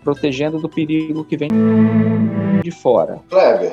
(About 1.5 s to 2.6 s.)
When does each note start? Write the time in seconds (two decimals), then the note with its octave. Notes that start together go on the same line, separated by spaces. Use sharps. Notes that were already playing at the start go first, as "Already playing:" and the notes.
Already playing: A2 E3 A3
2.25 G#2 E3 G3